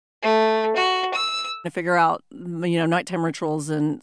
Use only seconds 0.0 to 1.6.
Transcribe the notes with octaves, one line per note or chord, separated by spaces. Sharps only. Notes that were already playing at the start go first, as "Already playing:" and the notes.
A3
F#4
E6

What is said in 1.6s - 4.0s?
to figure out, you know, nighttime rituals and